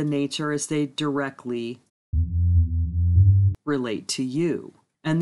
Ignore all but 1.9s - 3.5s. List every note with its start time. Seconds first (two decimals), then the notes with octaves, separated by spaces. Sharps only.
2.13 E2
2.23 F2
2.54 E2
2.85 F2
3.16 G2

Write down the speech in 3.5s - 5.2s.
relate to you and